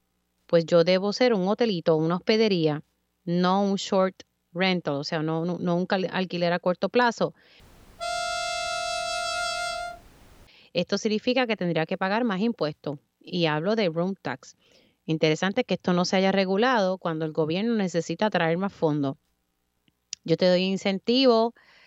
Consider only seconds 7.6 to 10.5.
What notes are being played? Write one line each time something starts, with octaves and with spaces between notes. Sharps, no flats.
E5 F5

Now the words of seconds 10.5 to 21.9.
Esto significa que tendría que pagar más impuestos. Y hablo de room tax. Interesante que esto no se haya regulado cuando el gobierno necesita traer más fondos. Yo te doy incentivo